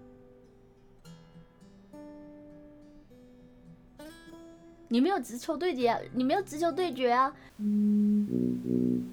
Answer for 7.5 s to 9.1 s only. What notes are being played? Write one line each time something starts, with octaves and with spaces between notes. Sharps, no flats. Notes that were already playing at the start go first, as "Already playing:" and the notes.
G#3
B1
B1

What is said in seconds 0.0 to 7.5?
你没有直球对决，你没有直球对决啊！